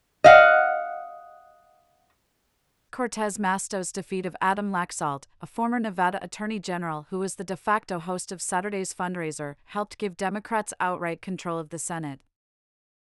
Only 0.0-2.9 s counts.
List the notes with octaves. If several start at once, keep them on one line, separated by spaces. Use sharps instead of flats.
D#5 F5 F#5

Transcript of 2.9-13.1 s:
Cortez Masto's defeat of Adam Laxalt, a former Nevada Attorney General who was the de facto host of Saturday's fundraiser, helped give Democrats outright control of the Senate.